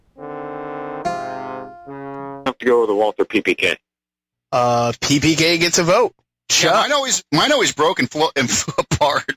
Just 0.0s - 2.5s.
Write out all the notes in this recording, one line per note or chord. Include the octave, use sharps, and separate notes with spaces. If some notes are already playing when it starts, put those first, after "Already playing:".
D3 D#3 C4
G#2 C3 F4
C#3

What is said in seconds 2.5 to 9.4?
have to go with the Walter PPK. Uh, PPK gets a vote. Yeah, Chuck. mine always mine always broke and, flo- and flew apart.